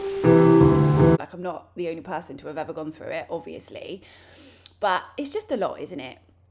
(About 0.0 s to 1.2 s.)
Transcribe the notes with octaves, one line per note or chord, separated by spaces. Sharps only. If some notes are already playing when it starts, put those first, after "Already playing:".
Already playing: G4
C3 E3
D2
C3 E3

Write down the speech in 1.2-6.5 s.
Like, I'm not the only person to have ever gone through it, obviously. But it's just a lot, isn't it?